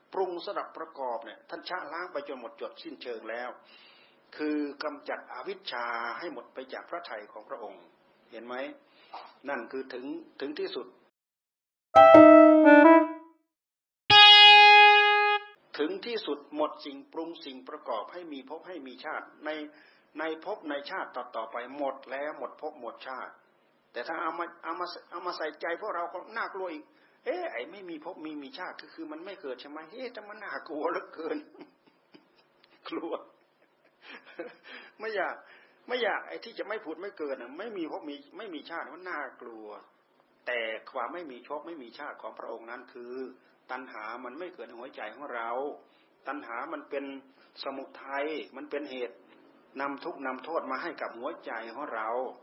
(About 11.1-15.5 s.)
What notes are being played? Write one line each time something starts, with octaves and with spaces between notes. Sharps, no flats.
E5 G5
D#4
D4
E4
G#4